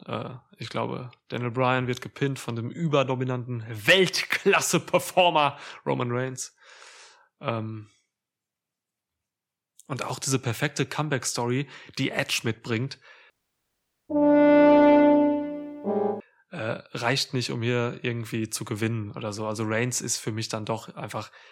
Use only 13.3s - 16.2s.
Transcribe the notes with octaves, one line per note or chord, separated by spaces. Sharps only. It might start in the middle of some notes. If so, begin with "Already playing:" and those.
F2 D4
A2 G3 G#3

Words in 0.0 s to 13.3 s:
Äh, ich glaube, Daniel Bryan wird gepinnt von dem überdominanten Weltklasse-Performer Roman Reigns. Ähm, und auch diese perfekte Comeback-Story, die Edge mitbringt,